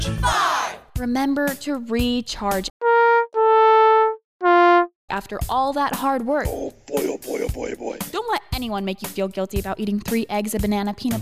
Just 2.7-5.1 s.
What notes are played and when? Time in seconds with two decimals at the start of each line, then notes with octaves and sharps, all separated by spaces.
2.84 A#4
3.37 A4
4.43 F4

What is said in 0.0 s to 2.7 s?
G. Five. Remember to recharge